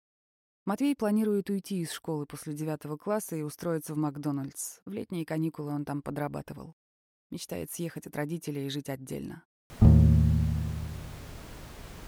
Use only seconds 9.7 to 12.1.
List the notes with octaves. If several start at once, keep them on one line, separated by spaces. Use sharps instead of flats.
D#2 A2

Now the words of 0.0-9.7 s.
Матвей планирует уйти из школы после девятого класса и устроиться в Макдональдс. В летние каникулы он там подрабатывал. Мечтает съехать от родителей и жить отдельно.